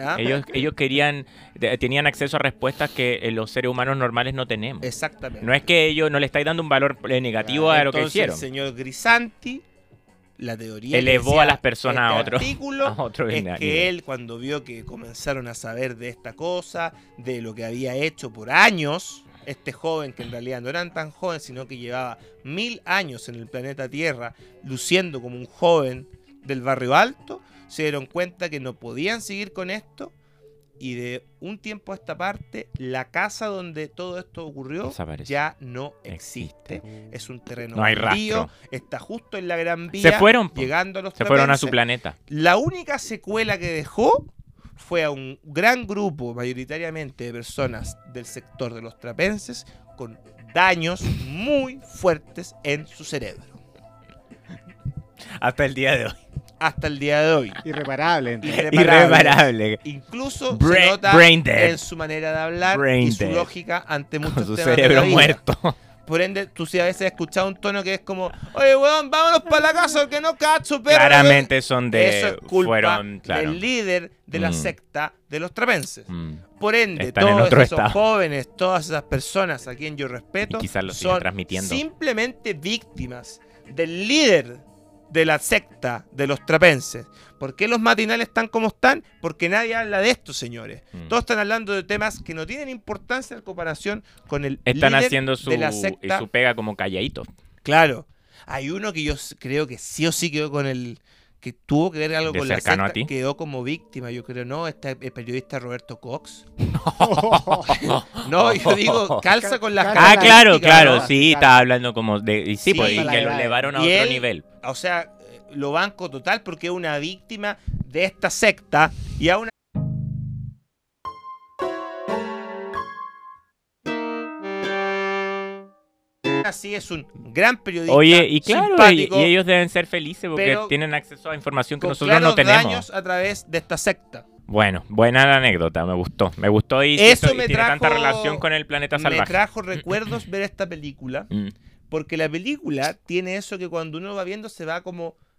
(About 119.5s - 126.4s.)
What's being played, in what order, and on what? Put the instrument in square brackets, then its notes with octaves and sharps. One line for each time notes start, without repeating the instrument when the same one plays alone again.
[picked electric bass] G#1 C3 D#3 G#3
[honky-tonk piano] C6
E4 F#4 C5 C#5
G3 A3 A#4 C#5 A5
C6 C#6 G#6
[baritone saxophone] A#3 [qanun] D#4 E5
[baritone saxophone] G3
[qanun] C#5 D5 G5
C#3 E4 A5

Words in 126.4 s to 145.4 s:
así es un gran periodista. Oye, y claro, y, y ellos deben ser felices porque tienen acceso a información que nosotros no tenemos. daños a través de esta secta. Bueno, buena la anécdota, me gustó. Me gustó y, Eso y me tiene tanta trajo- relación con el planeta Me salvaje. trajo recuerdos ver esta película Mm. porque la película tiene eso que cuando uno va viendo se va como